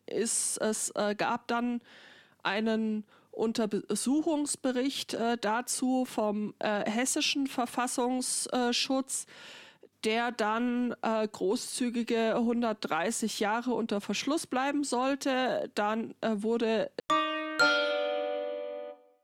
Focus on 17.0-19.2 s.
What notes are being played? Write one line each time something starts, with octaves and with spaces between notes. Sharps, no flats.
D#4 D6
B3 D4 F6